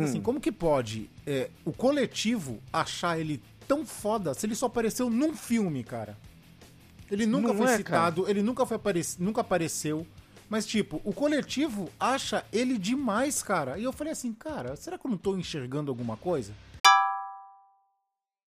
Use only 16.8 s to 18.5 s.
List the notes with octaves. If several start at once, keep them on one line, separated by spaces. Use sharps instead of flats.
G5 B5 D6 E6 G#6